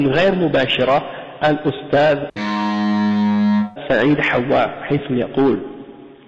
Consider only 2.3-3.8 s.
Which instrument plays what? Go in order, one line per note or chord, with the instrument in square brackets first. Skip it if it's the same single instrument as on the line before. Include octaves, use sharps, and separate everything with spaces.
[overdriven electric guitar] G#2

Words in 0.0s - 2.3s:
غير مباشرة الأستاذ